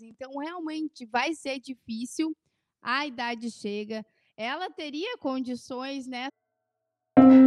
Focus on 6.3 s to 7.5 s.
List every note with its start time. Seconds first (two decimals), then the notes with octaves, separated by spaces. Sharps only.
7.17 C4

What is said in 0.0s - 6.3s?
Então, realmente vai ser difícil. A idade chega ela teria condições, né?